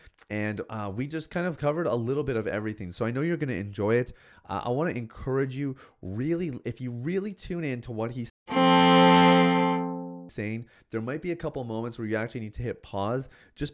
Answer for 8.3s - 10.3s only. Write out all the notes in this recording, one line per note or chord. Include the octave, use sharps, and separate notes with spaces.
F3 C4 A4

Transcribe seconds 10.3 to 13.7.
saying, there might be a couple moments where you actually need to hit pause just